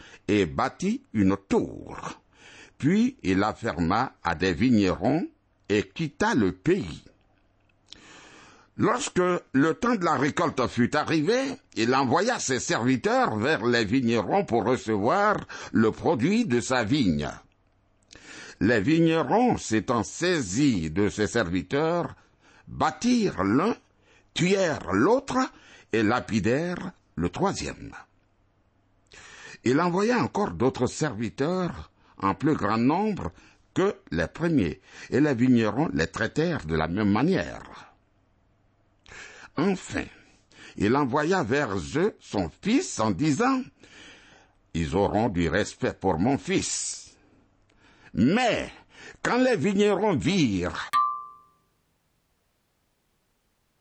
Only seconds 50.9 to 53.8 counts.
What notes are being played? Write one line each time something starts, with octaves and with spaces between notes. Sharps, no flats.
C6 D6